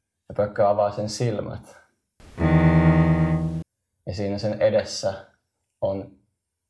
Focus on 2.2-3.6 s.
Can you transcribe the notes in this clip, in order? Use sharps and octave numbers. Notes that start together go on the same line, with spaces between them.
E2 D#3